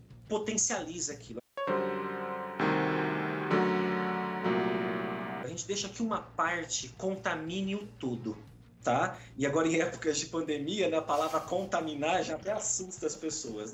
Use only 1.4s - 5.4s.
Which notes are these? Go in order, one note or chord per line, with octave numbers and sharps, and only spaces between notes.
C#5
F#2 D3 G3 C5
D2 C3 D#3 G3
F#2 D3 F#3 A3
C2 A#2 F#3 A3